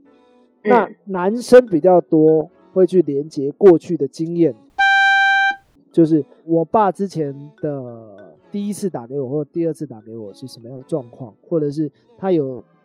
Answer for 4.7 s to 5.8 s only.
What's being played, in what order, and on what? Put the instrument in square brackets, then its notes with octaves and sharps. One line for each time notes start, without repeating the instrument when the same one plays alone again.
[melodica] G5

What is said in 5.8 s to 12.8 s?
就是我爸之前的第一次打给我，或者第二次打给我是什么样的状况，或者是他有